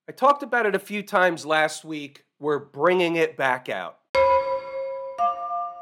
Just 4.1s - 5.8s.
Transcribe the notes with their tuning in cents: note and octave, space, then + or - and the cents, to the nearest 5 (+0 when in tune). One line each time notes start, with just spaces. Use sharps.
C5 +45 B5 +0
F5 +5 D6 +25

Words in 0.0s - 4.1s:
I talked about it a few times last week. We're bringing it back out.